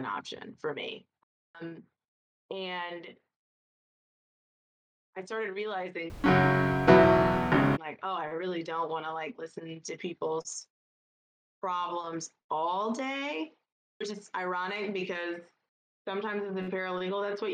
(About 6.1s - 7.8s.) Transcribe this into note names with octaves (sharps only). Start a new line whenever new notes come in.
F#2 C#3 F#3 C#4
E2 B2 F#3 E4 B4
G#1 C#3